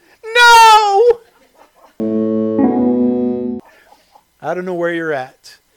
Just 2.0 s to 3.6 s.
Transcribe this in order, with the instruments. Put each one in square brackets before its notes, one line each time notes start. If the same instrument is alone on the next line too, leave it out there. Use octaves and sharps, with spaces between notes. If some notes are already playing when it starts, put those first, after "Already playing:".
Already playing: [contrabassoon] A2 [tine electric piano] A3
[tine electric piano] C#4
[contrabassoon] B2 [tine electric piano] B3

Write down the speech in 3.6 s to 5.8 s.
I don't know where you're at,